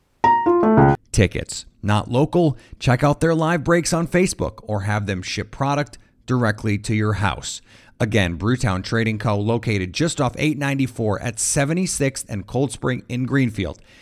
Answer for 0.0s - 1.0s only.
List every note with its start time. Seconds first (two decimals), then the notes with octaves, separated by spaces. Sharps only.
0.24 A#5
0.46 F4
0.63 A3
0.77 C#2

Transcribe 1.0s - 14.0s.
tickets. Not local? Check out their live breaks on Facebook or have them ship product directly to your house. Again, Brewtown Trading Co., located just off 894 at 76th and Cold Spring in Greenfield